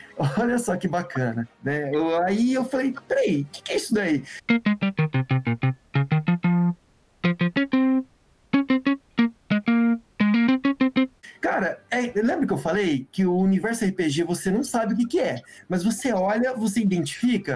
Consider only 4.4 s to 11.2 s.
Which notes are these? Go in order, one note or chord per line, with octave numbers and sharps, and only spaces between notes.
A#3
G#3
G3
D#3
C3
C3
A#2
C3
C#3
D#3
F3
F3
F3
F3
C#4
C4
C#4
C4
C#4
A#3
G#3
A#3
G#3
A#3
C4
C#4
C4
C4